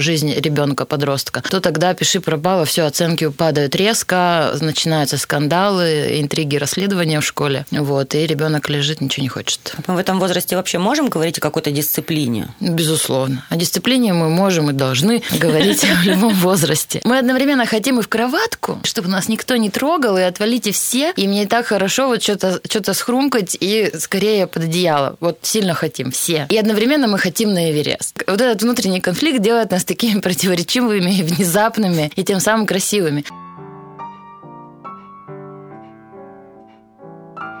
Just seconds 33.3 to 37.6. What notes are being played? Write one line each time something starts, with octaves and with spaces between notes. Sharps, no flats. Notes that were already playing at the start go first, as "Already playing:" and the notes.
Already playing: F2 A5 C#6
D3 G3
G2 A#5 D6
D3 F3 A#3 D4
G2 C#6 E6
D3 G3
A2
G3 C#4
A2
E3 G3 C#4
E6
A2 D6 F6